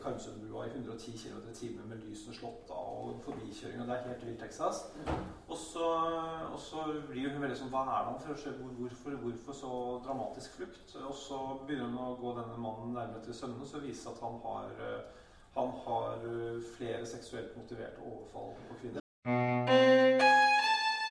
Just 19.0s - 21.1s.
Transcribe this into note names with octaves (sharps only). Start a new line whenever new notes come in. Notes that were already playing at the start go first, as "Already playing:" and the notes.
B2
C4
G#5
A5